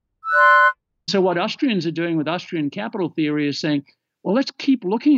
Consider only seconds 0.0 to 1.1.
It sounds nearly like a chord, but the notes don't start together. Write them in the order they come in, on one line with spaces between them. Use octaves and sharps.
E6 F#6 D5 C6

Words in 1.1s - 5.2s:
so, what Austrians are doing with Austrian capital theory is saying, well, let's keep looking